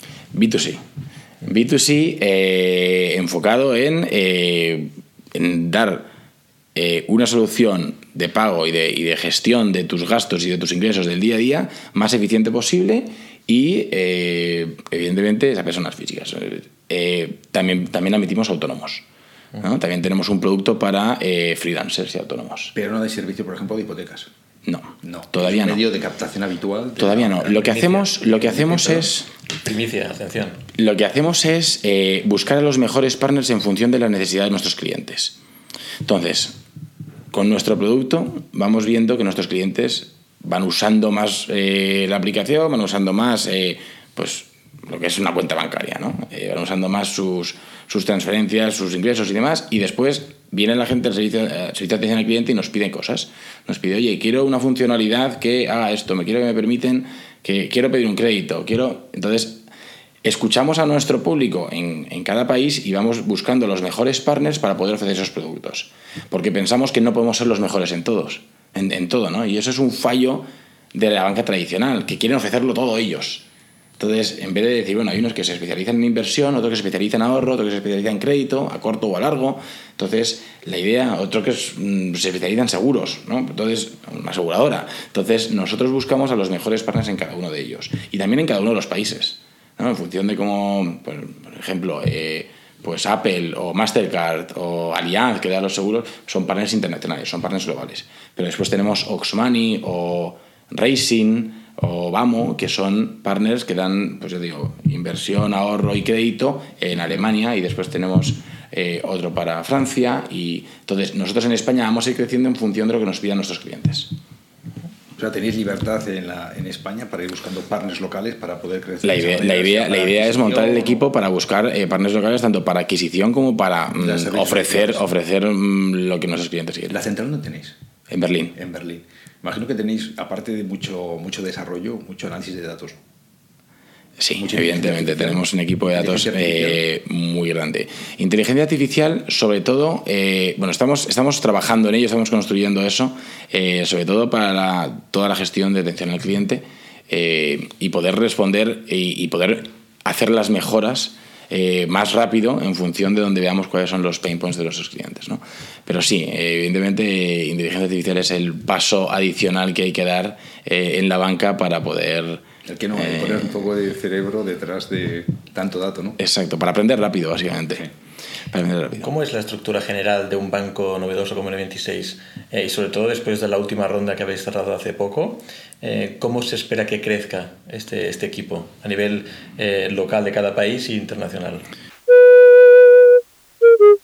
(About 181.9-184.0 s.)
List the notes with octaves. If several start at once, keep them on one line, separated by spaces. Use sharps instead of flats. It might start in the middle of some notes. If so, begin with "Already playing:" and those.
B4
A#4
G#4